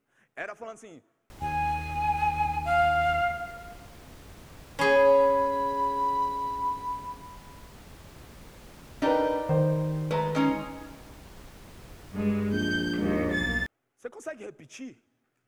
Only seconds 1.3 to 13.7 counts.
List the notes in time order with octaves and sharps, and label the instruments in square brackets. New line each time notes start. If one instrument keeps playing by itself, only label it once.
[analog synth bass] D#2 [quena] G#5
[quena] F5
[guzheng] C#4 G#4 [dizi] B5
[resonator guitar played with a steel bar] G3 D#4 G4 [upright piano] D4 A#4 B4
[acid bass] D#3 [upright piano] C5
[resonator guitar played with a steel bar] G#3 A3 [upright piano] B4 A#5
[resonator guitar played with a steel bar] G#3 C#4 D#4
[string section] G2 G#3
[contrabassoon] A#1 [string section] G6
[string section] D#2 G#2
B1 A#3 A6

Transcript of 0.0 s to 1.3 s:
era falando assim: